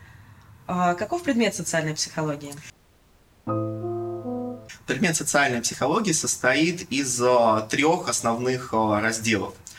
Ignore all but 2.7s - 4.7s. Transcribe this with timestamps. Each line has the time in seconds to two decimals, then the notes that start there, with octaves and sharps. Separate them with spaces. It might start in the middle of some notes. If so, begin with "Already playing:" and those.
3.47 A2 C5 D#6
3.82 F4
4.24 B3